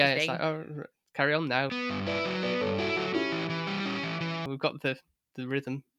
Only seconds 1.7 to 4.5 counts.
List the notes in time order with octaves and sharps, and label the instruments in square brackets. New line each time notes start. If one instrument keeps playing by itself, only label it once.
[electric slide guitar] B3
G2
[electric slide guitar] E4 [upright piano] B4 D5
[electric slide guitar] F#3
[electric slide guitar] B3 [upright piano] B4 D5
[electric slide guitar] G2 [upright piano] A4 C#5
[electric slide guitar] E4 [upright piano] F#4 A4
[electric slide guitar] F#3 [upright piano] F#4 A4
[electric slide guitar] C#4 [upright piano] E4 G4
[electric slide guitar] E3
E3
G3
C#4
E3
E3